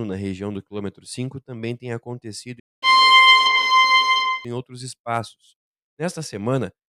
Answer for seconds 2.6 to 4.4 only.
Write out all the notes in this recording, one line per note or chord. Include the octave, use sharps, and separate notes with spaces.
C6
C6